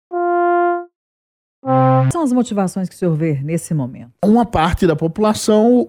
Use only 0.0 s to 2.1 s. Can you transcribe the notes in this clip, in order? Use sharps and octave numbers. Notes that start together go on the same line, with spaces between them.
F4
C3 C4